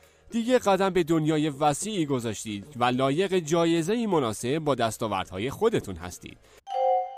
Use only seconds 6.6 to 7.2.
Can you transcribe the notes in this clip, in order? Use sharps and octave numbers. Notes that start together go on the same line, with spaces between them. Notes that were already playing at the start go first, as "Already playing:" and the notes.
C5 F#5 G5